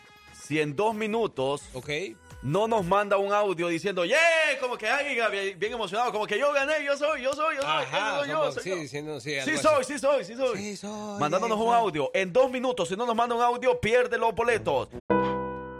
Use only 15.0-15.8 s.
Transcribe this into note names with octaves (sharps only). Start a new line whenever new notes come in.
C2 B4